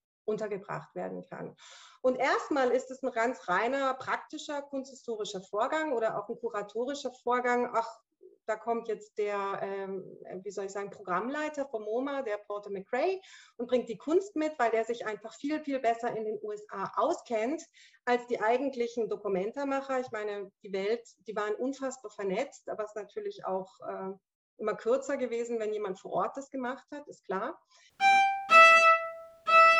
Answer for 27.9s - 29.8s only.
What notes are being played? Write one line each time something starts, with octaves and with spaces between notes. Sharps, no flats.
G5
E5
E5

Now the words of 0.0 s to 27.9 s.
untergebracht werden kann. Und erstmal ist es ein ganz reiner praktischer kunsthistorischer Vorgang oder auch ein kuratorischer Vorgang. Ach, da kommt jetzt der, ähm, wie soll ich sagen, Programmleiter vom MoMA, der Porter McRae, und bringt die Kunst mit, weil der sich einfach viel, viel besser in den USA auskennt als die eigentlichen Dokumentarmacher. Ich meine, die Welt, die waren unfassbar vernetzt, aber es ist natürlich auch äh, immer kürzer gewesen, wenn jemand vor Ort das gemacht hat, ist klar.